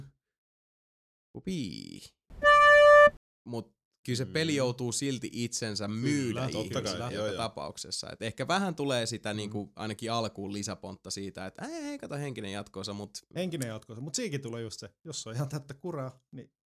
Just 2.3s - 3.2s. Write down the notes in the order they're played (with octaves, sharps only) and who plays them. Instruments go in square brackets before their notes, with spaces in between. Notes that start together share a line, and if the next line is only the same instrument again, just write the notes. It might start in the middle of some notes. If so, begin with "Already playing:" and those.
[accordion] D5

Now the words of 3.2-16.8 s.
Mut kyllä se Mm. peli joutuu silti itsensä myydä totta kai, joo, joka joo. tapauksessa. Et ehkä vähän tulee sitä niinku, ainakin alkuun lisäpontta siitä, että ei, hei kato henkinen jatkoosa, mutta Henkinen jatkossa. Mutta siinkin tulee just se, jos on ihan täyttä kuraa, niin